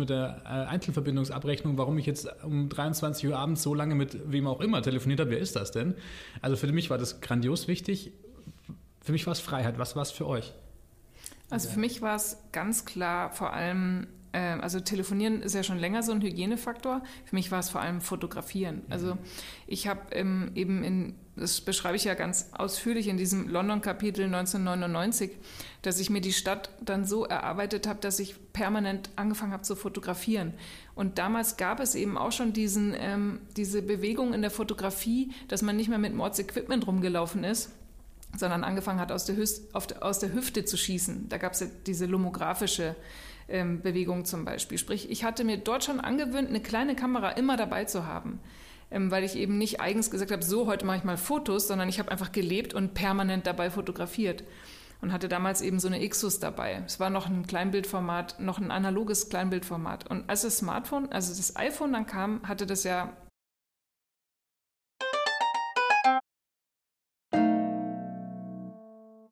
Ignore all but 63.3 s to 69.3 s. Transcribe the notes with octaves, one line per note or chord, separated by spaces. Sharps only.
C5
D5
A5
A#5
A#5
B4
G#5
C4
B1 A3 D#4 F5